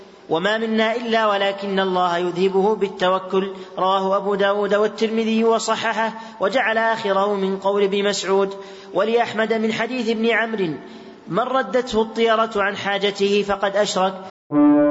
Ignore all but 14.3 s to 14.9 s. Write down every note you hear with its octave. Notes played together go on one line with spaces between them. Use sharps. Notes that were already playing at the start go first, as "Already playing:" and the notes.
D3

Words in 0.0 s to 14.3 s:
وما منا إلا ولكن الله يذهبه بالتوكل. رواه أبو داود والترمذي وصححه وجعل آخره من قول ابن مسعود. ولأحمد من حديث ابن عمرو من ردته الطيرة عن حاجته فقد أشرك.